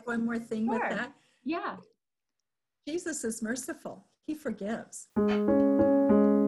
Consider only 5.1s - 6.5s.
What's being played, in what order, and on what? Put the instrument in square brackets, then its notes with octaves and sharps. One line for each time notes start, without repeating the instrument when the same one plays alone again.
[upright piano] G#3
C#4
C#4
G#3